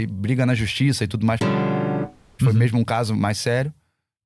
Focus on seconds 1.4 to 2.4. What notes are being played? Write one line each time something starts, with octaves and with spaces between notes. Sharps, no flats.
B2 D3 F3 G3 C#4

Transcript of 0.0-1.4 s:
e briga na justiça e tudo mais.